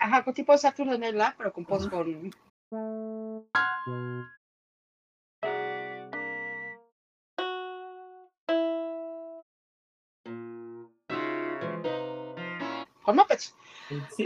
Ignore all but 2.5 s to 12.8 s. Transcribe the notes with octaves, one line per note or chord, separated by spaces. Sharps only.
A3
F#5 C6 F6 G#6
B2
C2 F#4 G#4 D5 E5 A#5 B6
A#3 D4 B6
F#4
E4
A#2
C#3 D#4 F4 F#4 E5
E3 F3 G#3
C3 D#4 B4 F5
F3
A#2 C#4 E4